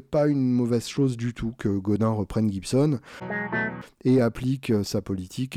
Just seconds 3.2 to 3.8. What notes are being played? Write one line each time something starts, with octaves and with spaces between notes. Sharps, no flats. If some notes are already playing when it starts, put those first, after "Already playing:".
Already playing: E2 B2 F#3
G#3
E2 B2 F#3 A3